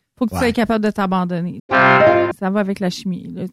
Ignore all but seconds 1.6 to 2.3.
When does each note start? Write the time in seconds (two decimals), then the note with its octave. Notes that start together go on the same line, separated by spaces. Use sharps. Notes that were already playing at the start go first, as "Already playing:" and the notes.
1.71 C3 G3 C4 F4 G4 G5
2.00 D#5
2.07 F4 F5